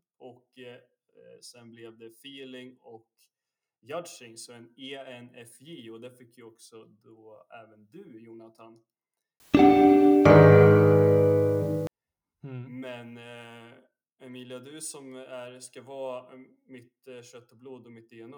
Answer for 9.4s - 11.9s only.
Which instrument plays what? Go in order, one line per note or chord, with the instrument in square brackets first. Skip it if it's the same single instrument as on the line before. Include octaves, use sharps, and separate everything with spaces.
[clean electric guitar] D4 G4 F#5
[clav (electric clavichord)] G#2 D#3 [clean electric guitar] B4 D5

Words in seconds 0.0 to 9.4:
och eh, sen blev det feeling och judging, så en E ENFJ och det fick ju också då även du Jonathan.